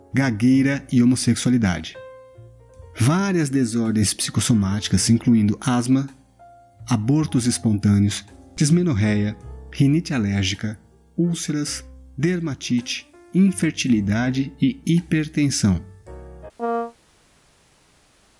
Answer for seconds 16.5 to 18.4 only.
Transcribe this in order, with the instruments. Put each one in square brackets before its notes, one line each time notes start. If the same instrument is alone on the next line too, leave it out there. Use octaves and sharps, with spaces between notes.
[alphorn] A#3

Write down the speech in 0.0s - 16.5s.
gagueira e homossexualidade. Várias desordens psicossomáticas, incluindo asma, abortos espontâneos, dismenorreia, rinite alérgica, úlceras, dermatite, infertilidade e hipertensão.